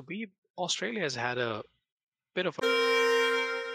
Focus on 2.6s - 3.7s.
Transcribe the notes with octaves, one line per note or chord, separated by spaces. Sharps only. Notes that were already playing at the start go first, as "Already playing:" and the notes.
C4 A#4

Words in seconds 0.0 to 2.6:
we Australia has had a bit of